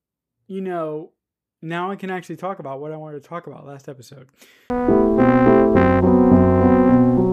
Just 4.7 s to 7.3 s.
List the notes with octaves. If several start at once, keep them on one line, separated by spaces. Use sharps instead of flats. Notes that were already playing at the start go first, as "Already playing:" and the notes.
Already playing: B3
A3 E4 G4
B2 C4
A3 E4 G4
F#2 C4
F#3 B3 C4
F#2
F#3 B3
B2
F#3